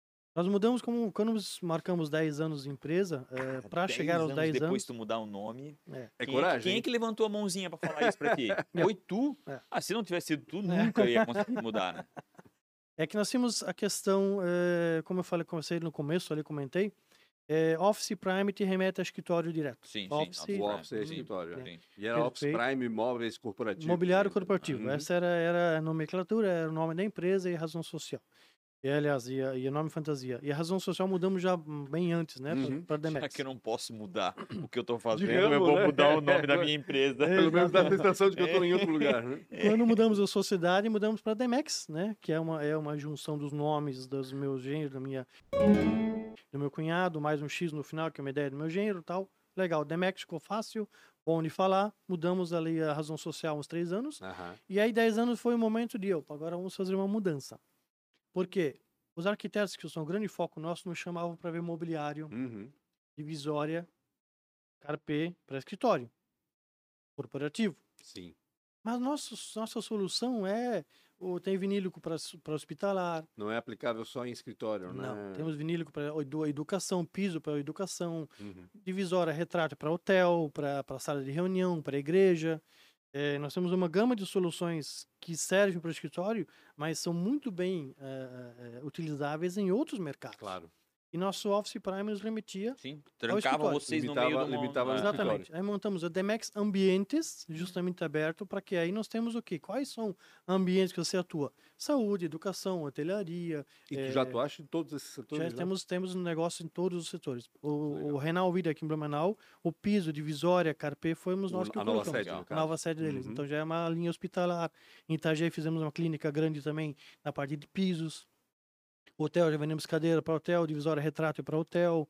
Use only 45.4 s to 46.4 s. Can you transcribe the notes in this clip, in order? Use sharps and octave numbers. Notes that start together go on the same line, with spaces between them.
C#5
G#3
F#4
D#4
A3